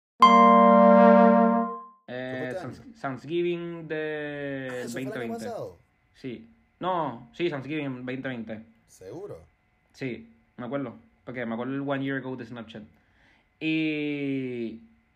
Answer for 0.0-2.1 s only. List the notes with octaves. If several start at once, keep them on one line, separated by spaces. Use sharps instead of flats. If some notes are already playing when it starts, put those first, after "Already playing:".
G3 A#3 C6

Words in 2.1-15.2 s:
Eh, ¿Fue este Thanks- Thanksgiving de Ah, ¿Eso fue el año 2020. pasado? Sí. No, sí, Thanksgiving 2020. ¿Seguro? Sí, me acuerdo. Porque me acuerdo el One Year Ago de Snapchat. Y